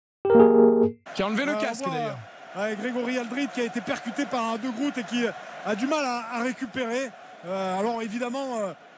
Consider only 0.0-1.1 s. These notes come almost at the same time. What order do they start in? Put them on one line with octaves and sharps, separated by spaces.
G4 A#4 A#3 G#4